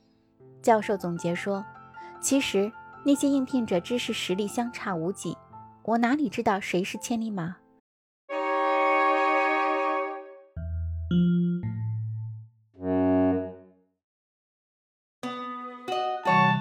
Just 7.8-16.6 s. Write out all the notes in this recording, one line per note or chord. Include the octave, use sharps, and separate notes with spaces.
D#4 G4 C#5
E2
F3
A2
F#2
B3
F#4 D#5
C3 E3 G3 F#4 C#5 A5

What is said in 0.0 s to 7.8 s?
教授总结说：“其实那些应聘者知识实力相差无几，我哪里知道谁是千里马？